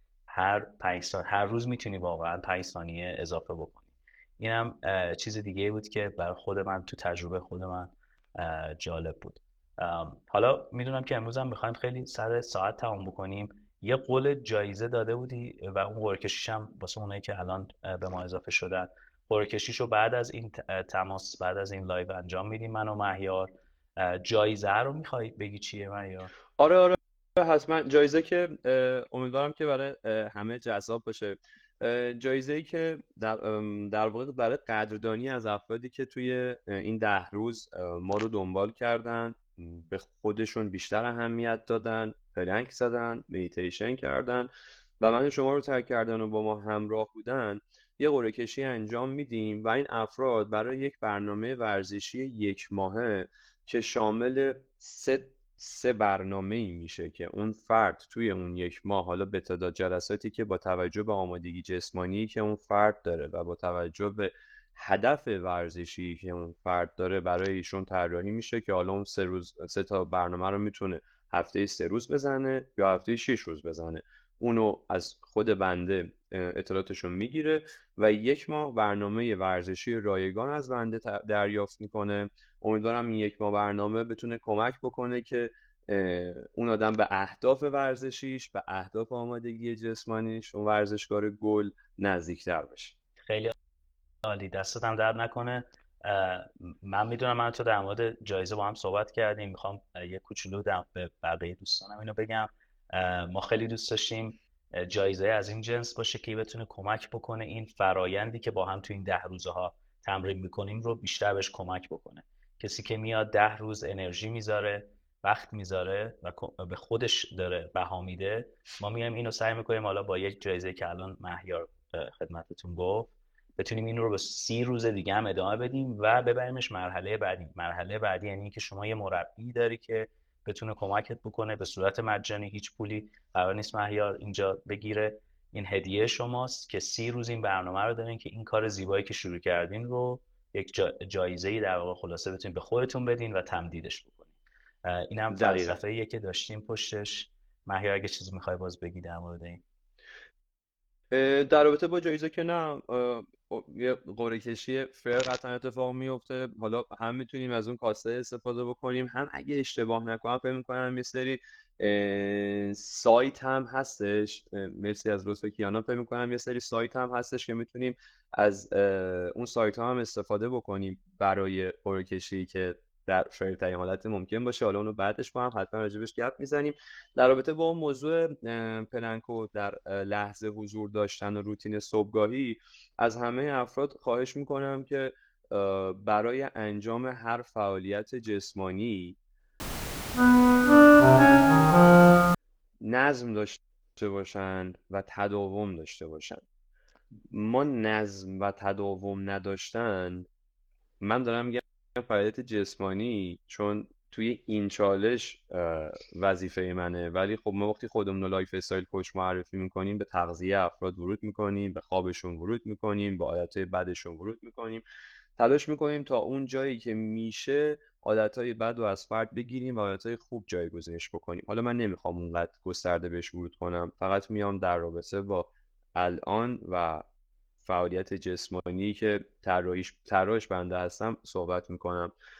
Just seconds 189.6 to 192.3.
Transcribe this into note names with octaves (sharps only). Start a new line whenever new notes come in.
B3
D4
C3
C#4
D#3
F3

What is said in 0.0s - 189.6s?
هر پنج هر روز می‌تونی واقعا پنج ثانیه اضافه بکنی. اینم چیز دیگه بود که برای خود من تو تجربه خود من جالب بود. حالا می‌دونم که امروز هم می‌خوایم خیلی سر ساعت تمام بکنیم. یه قول جایزه داده بودی و اون قرعه کشیش هم واسه اونایی که الان به ما اضافه شدن. قرعه کشیشو بعد از این تماس بعد از این لایو انجام میدیم من و مهیار جایزه رو می‌خوای بگی چیه مهیار؟ آره آره حتما جایزه که امیدوارم که برای همه جذاب باشه. جایزه ای که در, در واقع برای قدردانی از افرادی که توی این ده روز ما رو دنبال کردن به خودشون بیشتر اهمیت دادن. پلنک زدن میتیشن کردن و من شما رو ترک کردن و با ما همراه بودن یه قرعه کشی انجام میدیم و این افراد برای یک برنامه ورزشی یک ماهه که شامل سه سه برنامه ای میشه که اون فرد توی اون یک ماه حالا به تعداد جلساتی که با توجه به آمادگی جسمانی که اون فرد داره و با توجه به هدف ورزشی که اون فرد داره برای ایشون طراحی میشه که حالا اون سه روز سه تا برنامه رو می‌تونه هفته سه روز بزنه یا هفته شش روز بزنه. اونو از خود بنده اطلاعاتشون می‌گیره و یک ماه برنامه ورزشی رایگان از بنده دریافت می‌کنه. امیدوارم این یک ماه برنامه بتونه کمک بکنه که اون آدم به اهداف ورزشیش به اهداف آمادگی جسمانیش اون ورزشکار گل نزدیکتر بشه. خیلی عالی. دستتم درد نکنه. من می‌دونم من تو در مورد جایزه با هم صحبت کردیم. می‌خوام یه کوچولو به بقیه دوستانم اینو بگم. ما خیلی دوست داشتیم جایزه از این جنس باشه که بتونه کمک بکنه این فرایندی که با هم تو این ده روزه ها تمرین می‌کنیم رو بیشتر بهش کمک بکنه. کسی که میاد ده روز انرژی می‌ذاره وقت می‌ذاره و به خودش داره بها میده ما میایم اینو سعی می‌کنیم حالا با یک جایزه که الان مهیار خدمتتون گفت بتونیم این رو به سی روز دیگه هم ادامه بدیم و ببریمش مرحله بعدی. مرحله بعدی یعنی که شما یه مربی داری که بتونه کمکت بکنه به صورت مجانی هیچ پولی قرار نیست. مهیار اینجا بگیره این هدیه شماست که سی روز این برنامه رو دارین که این کار زیبایی که شروع کردین رو یک جا جایزه ای در واقع خلاصه بتونین به خودتون بدین و تمدیدش بکنین. این هم فلسفه که داشتیم پشتش. مهیار اگه چیزی می‌خوای باز بگی در مورد این. در رابطه با جایزه که نه یه قرعه کشی فر قطعا اتفاق میفته حالا هم می‌تونیم از اون کاسه استفاده بکنیم هم اگه اشتباه نکنم فکر می‌کنم یه سری سایت هم هستش. مرسی از لطف کیانا. فکر می‌کنم یه سری سایت هم هستش که می‌تونیم از اون سایت ها هم استفاده بکنیم برای قرعه کشی که در ترین حالت ممکن باشه. حالا اونو بعدش با هم حتما راجبش گپ می‌زنیم. در رابطه با اون موضوع پلنکو در لحظه حضور داشتن و روتین صبحگاهی از همه افراد خواهش می‌کنم که برای انجام هر فعالیت جسمانی